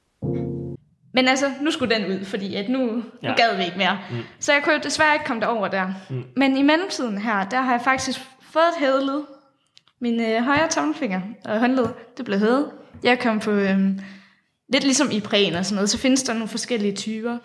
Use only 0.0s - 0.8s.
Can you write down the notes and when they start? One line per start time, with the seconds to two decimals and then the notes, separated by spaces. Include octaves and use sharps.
0.22 F2 C#3 F3 A#3